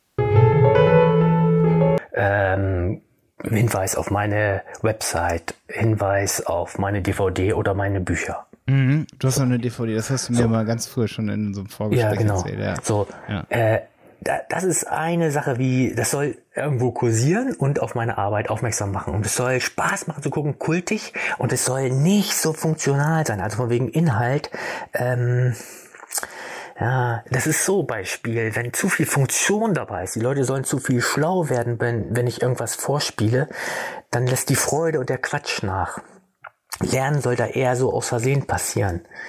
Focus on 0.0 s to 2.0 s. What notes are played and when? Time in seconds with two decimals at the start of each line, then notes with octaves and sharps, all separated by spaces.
0.18 B2 G#4
0.30 G#2
0.36 A4
0.41 B2
0.52 D#3 A4
0.65 C#5
0.75 B4
0.87 E3 A4
1.21 A4
1.64 G#4
1.73 A4
1.81 C#5